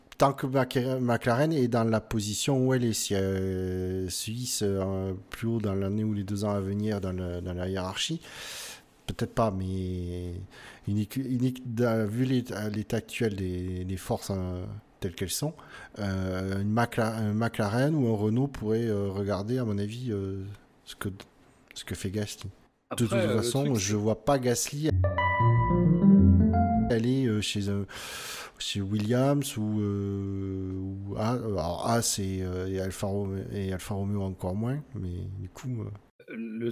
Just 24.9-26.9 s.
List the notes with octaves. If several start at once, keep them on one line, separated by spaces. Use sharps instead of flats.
F#2
D5
B5
A#2
A1
F3
D#3
G3
F2
A3
F5
A#1